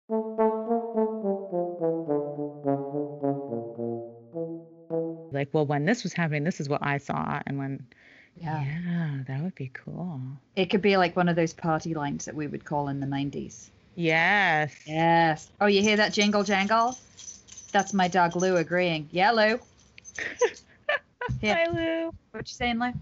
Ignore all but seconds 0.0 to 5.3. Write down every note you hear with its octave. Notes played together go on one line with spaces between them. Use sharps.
A3
A3
A#3
A3
G3
F3
E3
D3
D3
C#3
D3
C#3
A#2
A#2
E3
E3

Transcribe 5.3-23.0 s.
like, well, when this was happening, this is what I saw. And when, Yeah. yeah, that would be cool. It could be like one of those party lines that we would call in the 90s. Yes. Yes. Oh, you hear that jingle jangle? That's my dog Lou agreeing. Yeah, Lou. Yeah. Hi, Lou. What you saying, Lou?